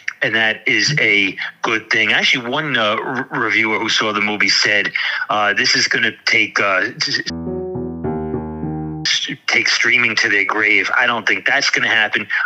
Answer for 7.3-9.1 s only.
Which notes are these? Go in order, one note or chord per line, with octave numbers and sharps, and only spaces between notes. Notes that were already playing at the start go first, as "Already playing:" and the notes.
Already playing: E2
F#3
E2
D#2
D#2
D#3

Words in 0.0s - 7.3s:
and that is a good thing. Actually, one uh, reviewer who saw the movie said uh, this is going to take uh,